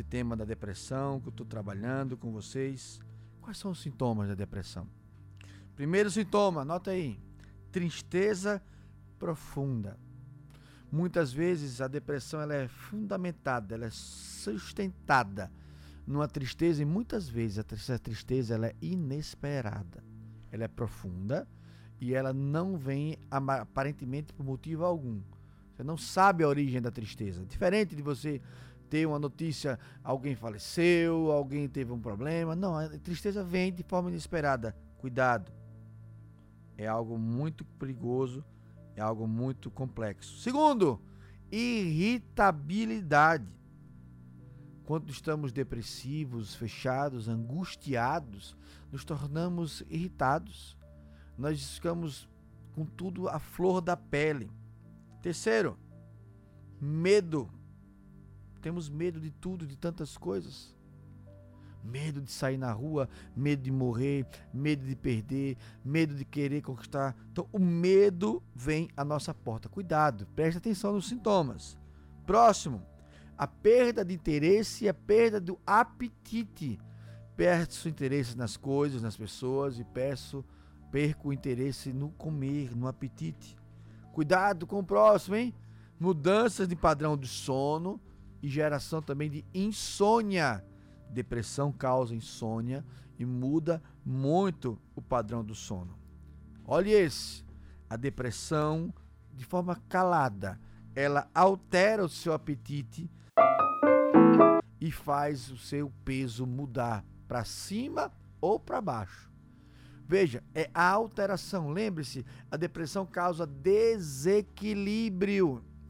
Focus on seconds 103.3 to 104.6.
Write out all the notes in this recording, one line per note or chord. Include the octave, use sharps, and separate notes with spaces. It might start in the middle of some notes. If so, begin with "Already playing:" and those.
E5 F5 D6
D#6
D4 C5
E3 A3 B3
E4 G#4 E5 D6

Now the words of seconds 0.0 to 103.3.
tema da depressão que eu estou trabalhando com vocês. Quais são os sintomas da depressão? Primeiro sintoma, anota aí: tristeza profunda. Muitas vezes a depressão ela é fundamentada, ela é sustentada numa tristeza e muitas vezes essa tristeza ela é inesperada. Ela é profunda e ela não vem aparentemente por motivo algum. Você não sabe a origem da tristeza. Diferente de você ter uma notícia, alguém faleceu, alguém teve um problema. Não, a tristeza vem de forma inesperada. Cuidado. É algo muito perigoso, é algo muito complexo. Segundo, irritabilidade. Quando estamos depressivos, fechados, angustiados, nos tornamos irritados. Nós ficamos com tudo à flor da pele. Terceiro, medo. Temos medo de tudo, de tantas coisas. Medo de sair na rua, medo de morrer, medo de perder, medo de querer conquistar. Então, o medo vem à nossa porta. Cuidado, preste atenção nos sintomas. Próximo, a perda de interesse e a perda do apetite. Perco interesse nas coisas, nas pessoas e peço, perco o interesse no comer, no apetite. Cuidado com o próximo, hein? Mudanças de padrão de sono e geração também de insônia. Depressão causa insônia e muda muito o padrão do sono. Olhe esse. A depressão, de forma calada, ela altera o seu apetite